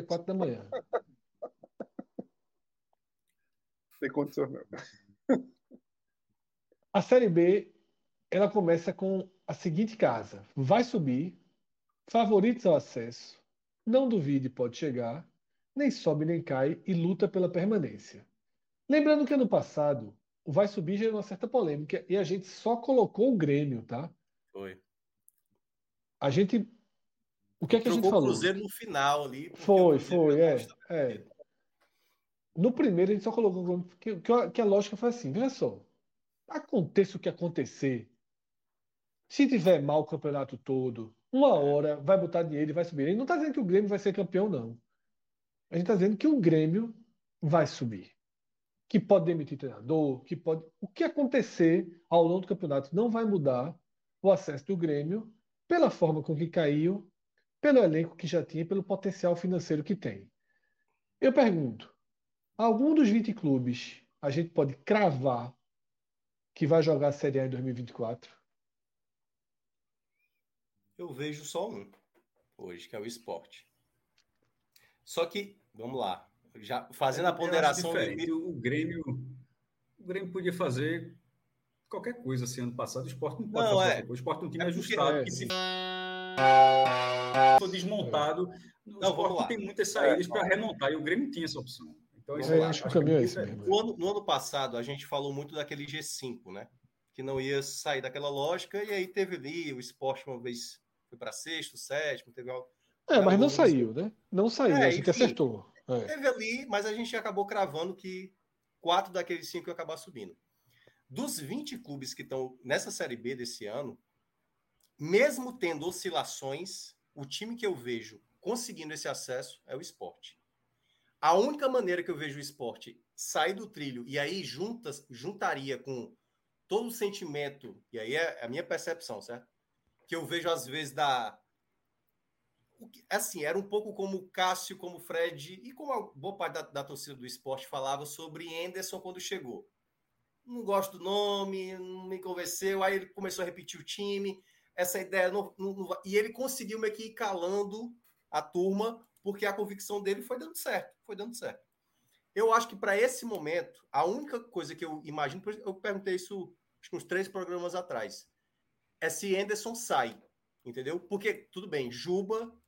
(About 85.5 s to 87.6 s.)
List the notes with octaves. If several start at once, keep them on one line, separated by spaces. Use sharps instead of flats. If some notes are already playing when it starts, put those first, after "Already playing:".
Already playing: F#3
C3
B2
C3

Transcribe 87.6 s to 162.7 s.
for desmontado, é. o não, esporte não tem muitas saídas para remontar, e o Grêmio tinha essa opção. Então, isso eu acho que o caminho é esse mesmo. No ano, no ano passado, a gente falou muito daquele G5, né? Que não ia sair daquela lógica, e aí teve ali o esporte uma vez foi para sexto, sétimo, teve algo. É, mas não saiu, né? Não saiu, é, a gente enfim, acertou. É. Teve ali, mas a gente acabou cravando que quatro daqueles cinco iam acabar subindo. Dos 20 clubes que estão nessa Série B desse ano, mesmo tendo oscilações, o time que eu vejo conseguindo esse acesso é o esporte. A única maneira que eu vejo o esporte sair do trilho e aí juntas, juntaria com todo o sentimento, e aí é a minha percepção, certo? Que eu vejo às vezes da assim, era um pouco como o Cássio, como o Fred e como a boa parte da, da torcida do esporte falava sobre Anderson quando chegou. Não gosto do nome, não me convenceu, aí ele começou a repetir o time, essa ideia não, não, não, e ele conseguiu meio que ir calando a turma, porque a convicção dele foi dando certo, foi dando certo. Eu acho que para esse momento, a única coisa que eu imagino, eu perguntei isso acho que uns três programas atrás, é se Anderson sai, entendeu? Porque, tudo bem, Juba